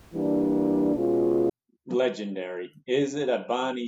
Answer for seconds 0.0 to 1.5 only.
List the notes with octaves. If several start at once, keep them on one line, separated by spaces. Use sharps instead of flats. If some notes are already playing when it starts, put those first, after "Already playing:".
E3 G3 A#3 D4
B2 G#3 C#4 F4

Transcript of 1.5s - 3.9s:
legendary? Is it a Barney